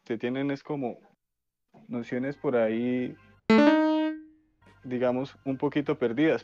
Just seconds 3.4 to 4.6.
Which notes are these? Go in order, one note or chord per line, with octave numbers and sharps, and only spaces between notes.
A3
D4
D#4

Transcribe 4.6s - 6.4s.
digamos, un poquito perdidas.